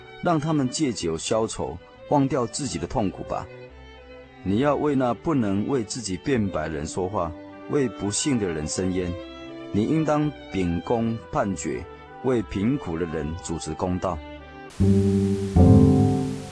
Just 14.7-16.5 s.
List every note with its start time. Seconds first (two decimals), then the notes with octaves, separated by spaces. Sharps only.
14.80 G2 G#3 D4 G4
15.56 F2 D3 G3 C4
15.68 G#2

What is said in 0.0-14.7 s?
让他们借酒消愁，忘掉自己的痛苦吧。你要为那不能为自己辩白的人说话。为不幸的人伸冤，你应当秉公判决，为贫苦的人主持公道。